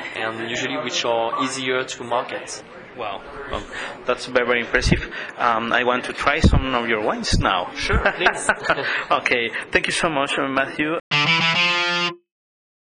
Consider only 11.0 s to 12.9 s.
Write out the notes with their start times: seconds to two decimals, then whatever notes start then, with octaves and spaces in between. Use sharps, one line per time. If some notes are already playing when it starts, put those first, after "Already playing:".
11.13 D3
11.27 E3
11.41 E3
11.55 F3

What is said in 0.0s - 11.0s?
and usually which are easier to market. Wow. Um, that's very, very impressive. Um, I want to try some of your wines now. Sure, please. okay. Thank you so much, uh, Matthew.